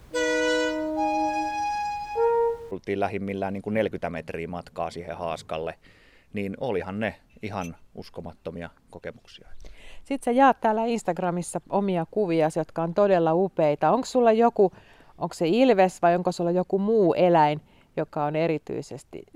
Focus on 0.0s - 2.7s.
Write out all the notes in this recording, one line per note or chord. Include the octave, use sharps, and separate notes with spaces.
D#4 B4
G#5
A#4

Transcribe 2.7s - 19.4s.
oltiin lähimmillään niin kuin 40 metriä matkaa siihen haaskalle. Niin olihan ne ihan uskomattomia kokemuksia. Sitten sä jaat täällä Instagramissa omia kuvia, jotka on todella upeita. Onko sulla joku, onko se ilves vai onko sulla joku muu eläin, joka on erityisesti